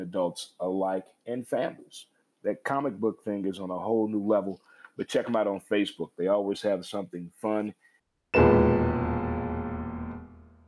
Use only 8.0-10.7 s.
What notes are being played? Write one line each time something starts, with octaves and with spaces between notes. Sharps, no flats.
E1 D#2 A#2 G#3 B4 E7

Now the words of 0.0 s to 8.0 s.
adults alike and families. That comic book thing is on a whole new level, but check them out on Facebook. They always have something fun